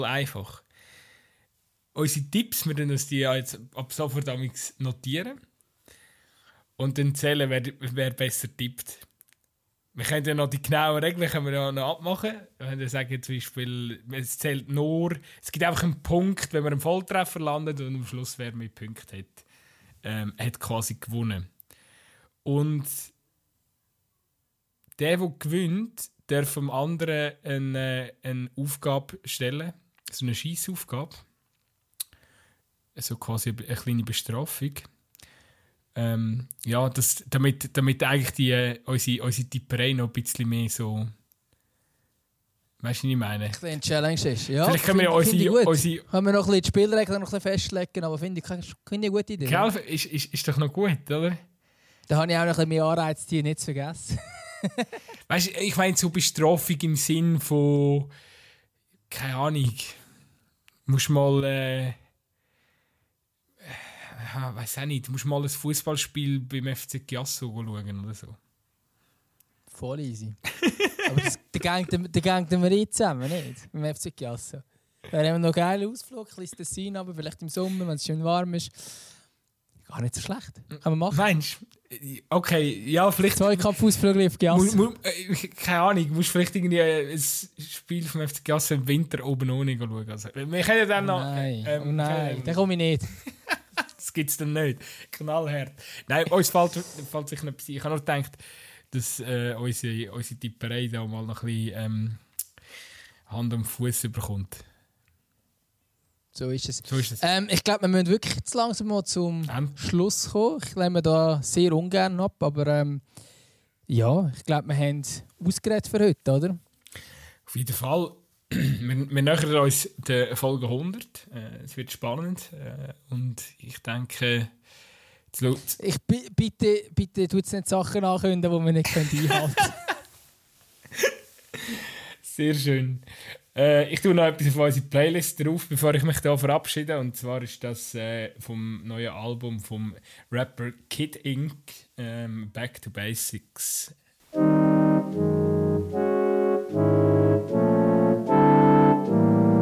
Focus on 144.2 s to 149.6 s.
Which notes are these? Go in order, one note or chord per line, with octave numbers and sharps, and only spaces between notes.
D#3 G3 C4 D#4
F#2 D#3 G#3
G#3 C#4 F#4
G#2 D#3 G#3 C#4 E4
A#2 F3 A3 C#4
D3 G3 C4 E4 A4
A2 E3 G3 A#3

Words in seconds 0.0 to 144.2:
einfach. Unsere Tipps, wir uns die jetzt ab sofort notieren und dann zählen, wer, wer besser tippt. Wir können ja noch die genauen Regeln können wir ja noch abmachen. Wir können ja sagen, zum Beispiel, es zählt nur, es gibt einfach einen Punkt, wenn man einen Volltreffer landet und am Schluss, wer mehr Punkte hat, ähm, hat quasi gewonnen. Und der, der gewinnt, darf vom anderen eine, eine Aufgabe stellen, so eine Schießaufgabe. Also quasi eine kleine Bestrafung. Ähm, ja, das, damit, damit eigentlich die, äh, unsere, unsere Tipperei noch ein bisschen mehr so. Weißt du, was ich meine? Ein Challenge ist. Ja, Vielleicht können wir ja unsere, unsere. Können wir noch ein bisschen die Spielregeln noch ein bisschen festlegen, aber finde ich keine eine gute Idee. Kelf ist, ist, ist doch noch gut, oder? Da habe ich auch noch ein bisschen mehr Anreiz, die nicht zu vergessen. weißt du, ich meine so Bestrafung im Sinn von. Keine Ahnung. Musst mal. Äh, ja, weiß auch nicht. Musst mal ein Fußballspiel beim FC Chiasso schauen oder so. Voll easy. Aber das, da gehen wir eh zusammen, nicht? Beim FC. Da haben wir noch geilen Ausflug, ein bisschen Tessin, aber vielleicht im Sommer, wenn es schön warm ist. Gar nicht so schlecht. Kann man machen. Meinst Okay, ja, vielleicht. Zweikampfausflüge auf Giasse. Mu, mu, äh, keine Ahnung, musst vielleicht irgendwie ein Spiel vom FC Giasse im Winter oben ohne schauen. Also, wir können dann oh noch. nein, ähm, oh nein, dann komme ich nicht. das gibt es dann nicht. Knallhart. Nein, uns fällt, fällt sich nicht Ich habe nur gedacht, dass äh, unsere, unsere Tipperei da mal noch ein bisschen ähm, Hand und Fuß bekommt. So ist es. So ist es. Ähm, ich glaube, wir müssen wirklich jetzt langsam mal zum ähm. Schluss kommen. Ich lehne da sehr ungern ab, aber ähm, ja, ich glaube, wir haben ausgeredet für heute, oder? Auf jeden Fall. wir, wir nähern uns der Folge 100. Äh, es wird spannend äh, und ich denke... Ich bitte, bitte tut nicht Sachen ankündigen, die wir nicht einhalten können. Sehr schön. Äh, ich tue noch etwas auf unsere Playlist drauf, bevor ich mich hier verabschiede. Und zwar ist das äh, vom neuen Album vom Rapper Kid Inc. Ähm, Back to Basics.